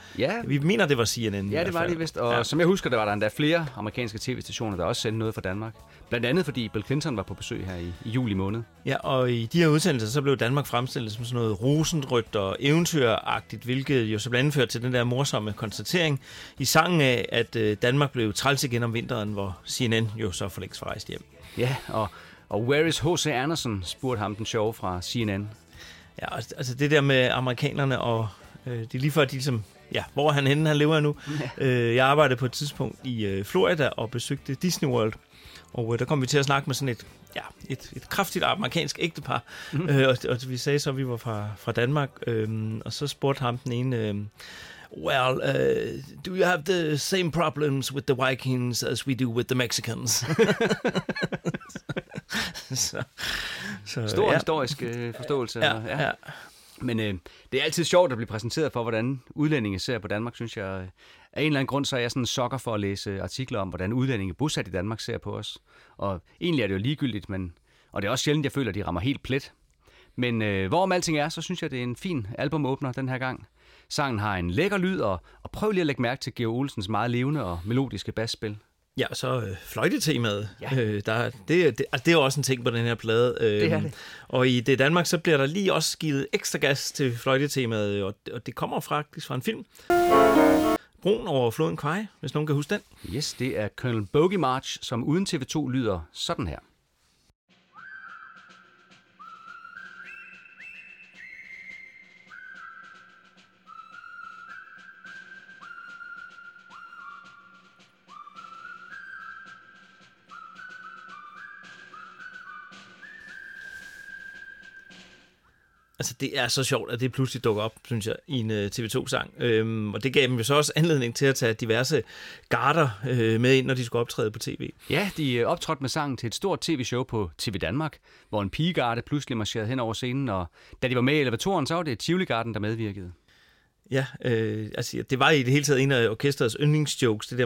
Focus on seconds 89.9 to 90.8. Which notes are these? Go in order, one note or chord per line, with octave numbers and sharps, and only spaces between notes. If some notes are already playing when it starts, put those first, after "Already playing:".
Already playing: F4
C#3 F3 A3
F#2 D#4
A3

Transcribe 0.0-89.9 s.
Ja, vi mener, det var CNN. Ja, det var det vist. Og ja. som jeg husker, der var der endda flere amerikanske tv-stationer, der også sendte noget fra Danmark. Blandt andet fordi Bill Clinton var på besøg her i, i juli måned. Ja, og i de her udsendelser, så blev Danmark fremstillet som sådan noget rosenrødt og eventyragtigt, hvilket jo så blandt andet førte til den der morsomme konstatering i sangen af, at øh, Danmark blev træls igen om vinteren, hvor CNN jo så for længst var rejst hjem. Ja, og, og Where is H.C. Anderson, spurgte ham den sjove fra CNN. Ja, og- altså det der med amerikanerne, og øh, det er lige før, de ligesom, ja, hvor han henne, han lever nu. Øh, jeg arbejdede på et tidspunkt i øh, Florida og besøgte Disney World, og øh, der kom vi til at snakke med sådan et, ja, et, et kraftigt amerikansk ægtepar, mm. øh, og, og vi sagde så, at vi var fra, fra Danmark, øh, og så spurgte ham den ene, øh, Well, uh, do you have the same problems with the Vikings as we do with the Mexicans? så, så, Stor ja. ja. historisk øh, forståelse. Ja, og- ja. Men øh, det er altid sjovt at blive præsenteret for, hvordan udlændinge ser på Danmark, synes jeg. Af en eller anden grund, så er jeg sådan en sokker for at læse artikler om, hvordan udlændinge bosat i Danmark ser på os. Og egentlig er det jo ligegyldigt, men, og det er også sjældent, jeg føler, at de rammer helt plet. Men øh, hvorom alting er, så synes jeg, det er en fin albumåbner den her gang. Sangen har en lækker lyd, og, og prøv lige at lægge mærke til Georg Olsens meget levende og melodiske basspil. Ja, og så øh, fløjtetemaet. Ja. Øh, der, det, det, altså, det er også en ting på den her plade. Øh, Det er det. Og i det Danmark, så bliver der lige også givet ekstra gas til fløjtetemaet, og, og det kommer faktisk fra en film,